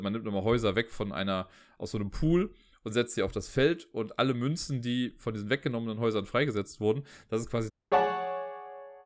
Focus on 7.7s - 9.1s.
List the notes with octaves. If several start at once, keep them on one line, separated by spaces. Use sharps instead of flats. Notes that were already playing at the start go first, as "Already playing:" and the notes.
G#4 C#5 D5 F#5 A5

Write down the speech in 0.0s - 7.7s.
Man nimmt immer Häuser weg von einer, aus so einem Pool und setzt sie auf das Feld und alle Münzen, die von diesen weggenommenen Häusern freigesetzt wurden, das ist quasi